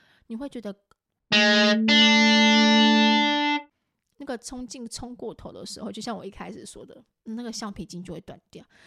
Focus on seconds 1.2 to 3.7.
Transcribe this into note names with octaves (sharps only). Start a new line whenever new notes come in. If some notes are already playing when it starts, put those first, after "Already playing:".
G#3 A3
D4